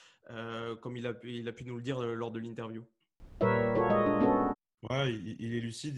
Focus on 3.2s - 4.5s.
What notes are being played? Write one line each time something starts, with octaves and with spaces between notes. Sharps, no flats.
A#2 G3 A#4 B4 C#5 E5
F4 F#4 A4 A#4 C#5
G#3 D#5
D4
B3 C#4 F#4 A4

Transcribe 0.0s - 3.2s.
euh, comme il a, il a pu nous le dire euh, lors de l'interview.